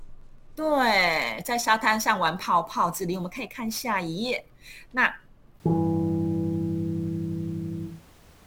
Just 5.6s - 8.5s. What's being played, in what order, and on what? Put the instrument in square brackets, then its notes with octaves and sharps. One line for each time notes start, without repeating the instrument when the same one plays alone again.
[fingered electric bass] A1 G2 E3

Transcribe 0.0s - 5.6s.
嗯。对，在沙滩上玩泡泡。这里我们可以看下一页。那